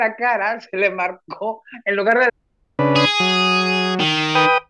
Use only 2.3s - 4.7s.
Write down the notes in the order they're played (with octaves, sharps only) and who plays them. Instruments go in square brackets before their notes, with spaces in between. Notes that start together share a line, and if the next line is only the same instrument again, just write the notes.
[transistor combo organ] C#3 D4 B4
[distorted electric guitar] G#4
[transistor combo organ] F#3
[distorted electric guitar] D#3
[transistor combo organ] B4 G5 D#6